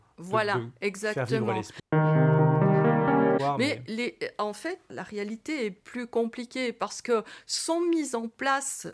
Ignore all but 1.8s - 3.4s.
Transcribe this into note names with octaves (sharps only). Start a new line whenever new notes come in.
D#3
C3
D#3
G3
A#3
C#4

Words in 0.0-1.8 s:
voilà, exactement.